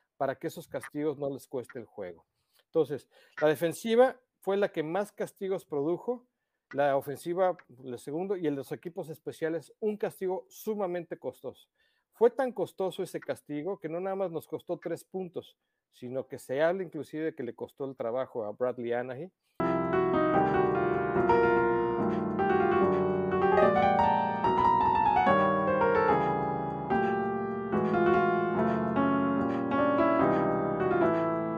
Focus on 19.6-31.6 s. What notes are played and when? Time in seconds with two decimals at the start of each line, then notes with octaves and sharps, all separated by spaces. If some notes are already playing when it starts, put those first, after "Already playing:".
Already playing: C2 C3 F3 E4
19.93 F#4
20.13 D#4
20.34 D2 C3 D#3 G3 G4
20.54 F#4
20.75 F4
20.95 F4
21.16 C2 B2 F#3 F4
21.29 A#4
21.43 F4
21.57 F4
21.98 G2 D#3 F#3 A3
22.39 G4
22.49 F#4
22.60 F4
22.71 F#4
22.80 F#2 D3 G3
23.32 F#4
23.42 G4
23.52 G#4
23.57 D#5
23.62 A#2 F3 G#3 D5
23.76 F#5
23.82 G5
23.99 A#5
24.03 A5
24.44 C2 B2 F#3 A#5
24.58 B5
24.64 A#5
24.81 A5
24.85 A#5
24.95 A5
25.05 G#5
25.16 F#5
25.26 G2 D#3 G3 C#5
25.67 C5
25.81 A#4
25.95 A4
26.08 D2 C#3 E3 G3 G#4
26.90 A#2 F#3 A3 G4
27.72 A2 E3 G#3 F#4
27.93 F4
28.06 F#4
28.14 F4
28.55 F#2 C#3 E3 A3
28.96 C#4
29.37 A#2 G3
29.71 C#4
29.78 D4
29.98 E4
30.19 C#2 C3 E3 G3 D#4
30.80 F#4
30.91 F4
31.01 A2 E3 A3 E4